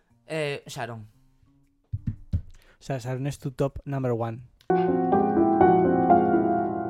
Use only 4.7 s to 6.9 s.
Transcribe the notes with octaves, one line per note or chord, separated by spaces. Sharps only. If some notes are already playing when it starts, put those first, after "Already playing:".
Already playing: F3 F#4 F#5
C4
G#3 G4 G5
E4
F3 F#4 F#5
C4
G#3 F4 F5
E4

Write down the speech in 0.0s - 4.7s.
eh, Sharon. O sea, Sharon es tu top number one.